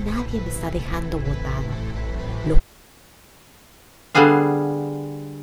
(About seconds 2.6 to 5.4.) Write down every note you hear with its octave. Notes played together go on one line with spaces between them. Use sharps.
D3 G3 B3 G#4 F5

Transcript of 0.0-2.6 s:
nadie me está dejando botado. Lo